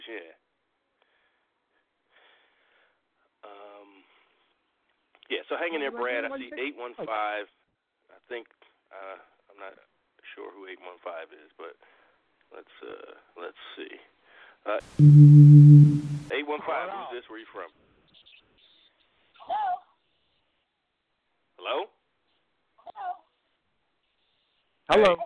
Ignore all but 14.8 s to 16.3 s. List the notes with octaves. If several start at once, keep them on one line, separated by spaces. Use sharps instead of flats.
D3